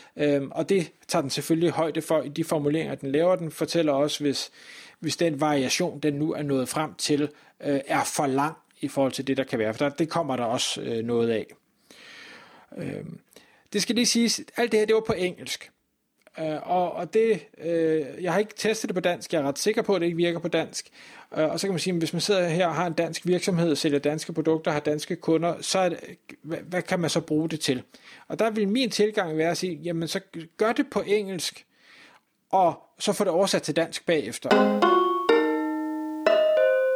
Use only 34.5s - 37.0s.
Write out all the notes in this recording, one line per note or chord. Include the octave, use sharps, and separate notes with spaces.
G#3 C4 C5
F4 F#4 C#6
D#4 A#4
D#5 E5
C5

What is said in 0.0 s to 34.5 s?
Øhm, og det tager den selvfølgelig højde for i de formuleringer, den laver. Den fortæller også, hvis, hvis den variation, den nu er nået frem til, øh, er for lang i forhold til det, der kan være. For der, det kommer der også øh, noget af. Øhm, det skal lige siges, alt det her, det var på engelsk. Uh, og, og det, uh, jeg har ikke testet det på dansk, jeg er ret sikker på, at det ikke virker på dansk. Uh, og så kan man sige, at hvis man sidder her og har en dansk virksomhed, sælger danske produkter, har danske kunder, så er det, hvad, hvad kan man så bruge det til? Og der vil min tilgang være at sige, jamen så gør det på engelsk, og så får det oversat til dansk bagefter.